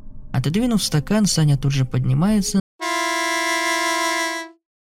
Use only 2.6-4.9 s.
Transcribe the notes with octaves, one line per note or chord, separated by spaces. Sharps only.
E4 F4